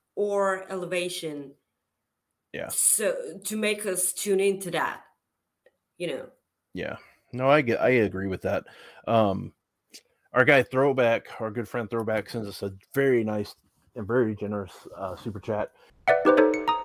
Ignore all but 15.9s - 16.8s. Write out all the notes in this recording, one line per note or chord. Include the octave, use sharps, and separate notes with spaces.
B4 D5 E5 F#5
D#4 G4 B4 C5
D#4 A4 C5 C#5
C#7
A#5 D#6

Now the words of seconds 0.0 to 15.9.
or elevation Yeah. so to make us tune into that you know Yeah. No, I get I agree with that. Um our guy Throwback, our good friend Throwback sends us a very nice and very generous uh super chat.